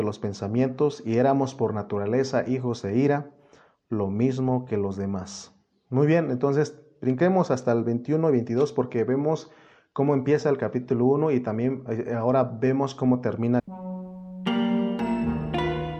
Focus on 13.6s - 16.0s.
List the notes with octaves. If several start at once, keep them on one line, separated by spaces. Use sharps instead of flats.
F#3
G3 A#3
A1 A#2 A3 E7
G1 D2 D#3
F4 B4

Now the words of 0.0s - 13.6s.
los pensamientos, y éramos por naturaleza hijos de ira, lo mismo que los demás. Muy bien, entonces brinquemos hasta el 21 y 22 porque vemos cómo empieza el capítulo 1 y también eh, ahora vemos cómo termina